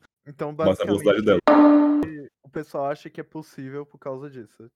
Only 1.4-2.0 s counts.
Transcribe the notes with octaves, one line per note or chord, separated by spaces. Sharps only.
D4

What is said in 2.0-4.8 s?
basicamente, o pessoal acha que é possível por causa disso.